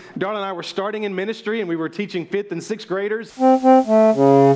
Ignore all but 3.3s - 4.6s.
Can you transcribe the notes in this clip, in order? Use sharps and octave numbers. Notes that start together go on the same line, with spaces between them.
C4
C4
A3
C#3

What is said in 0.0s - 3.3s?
Darla and I were starting in ministry and we were teaching fifth and sixth graders,